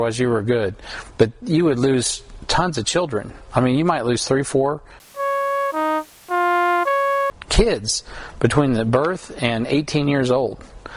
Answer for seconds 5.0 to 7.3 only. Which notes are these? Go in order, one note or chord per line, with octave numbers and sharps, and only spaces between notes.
C#5
D#4
F4
C#5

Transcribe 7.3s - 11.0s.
kids between the birth and 18 years old